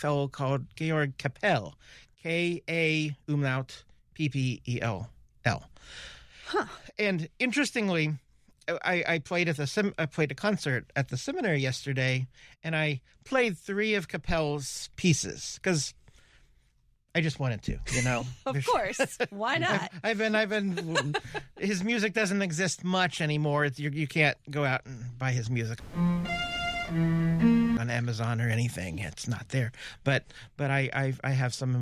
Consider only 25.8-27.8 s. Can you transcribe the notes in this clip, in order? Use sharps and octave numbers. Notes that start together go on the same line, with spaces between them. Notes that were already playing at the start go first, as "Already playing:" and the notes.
F3
F5
E3
A#3